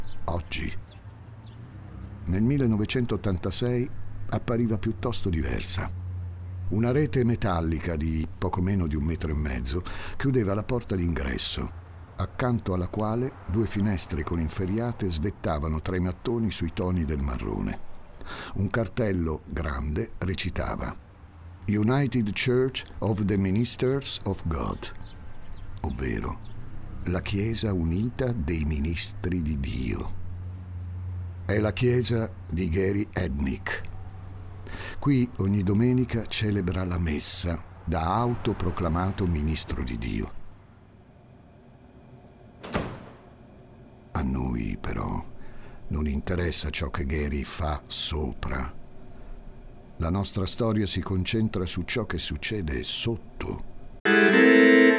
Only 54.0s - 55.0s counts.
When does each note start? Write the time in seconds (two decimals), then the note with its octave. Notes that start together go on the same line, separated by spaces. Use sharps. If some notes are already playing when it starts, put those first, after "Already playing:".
54.05 G3 G#3 E4 G#4 A4 F#5
54.33 A3 C4 E4 A4 A#4